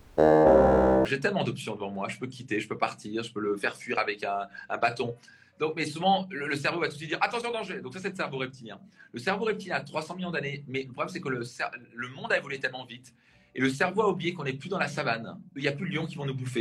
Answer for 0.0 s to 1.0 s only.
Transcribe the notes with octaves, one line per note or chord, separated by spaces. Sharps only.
D#2
C2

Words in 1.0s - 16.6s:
J'ai tellement d'options devant moi. Je peux quitter, je peux partir, je peux le faire fuir avec un, bâton. Donc, mais souvent, le, cerveau va tout de suite dire attention, danger. Donc, ça, c'est le cerveau reptilien. Le cerveau reptilien a 300 millions d'années, mais le problème, c'est que le, le monde a évolué tellement vite et le cerveau a oublié qu'on n'est plus dans la savane. Il n'y a plus de lions qui vont nous bouffer.